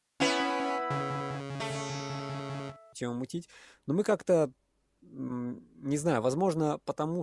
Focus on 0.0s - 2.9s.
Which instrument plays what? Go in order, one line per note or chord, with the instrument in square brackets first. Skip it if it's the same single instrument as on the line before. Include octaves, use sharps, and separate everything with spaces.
[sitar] B3 E4 B4 [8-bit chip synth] C#4
[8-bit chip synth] C#3
[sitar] A3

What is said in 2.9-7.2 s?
тему мутить. Но мы как-то, не знаю, возможно, потому